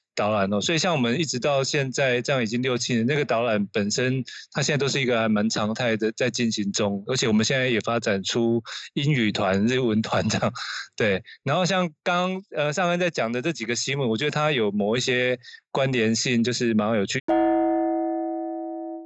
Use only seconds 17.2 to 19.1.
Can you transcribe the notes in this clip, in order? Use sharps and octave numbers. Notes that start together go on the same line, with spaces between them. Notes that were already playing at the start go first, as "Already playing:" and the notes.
E4 D#5 F#5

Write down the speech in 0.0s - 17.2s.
导览哦，所以像我们一直到现在这样已经六七年，那个导览本身它现在都是一个还蛮常态的在进行中，而且我们现在也发展出英语团、日文团这样，对。然后像刚呃上面在讲的这几个新闻，我觉得它有某一些关联性，就是蛮有趣。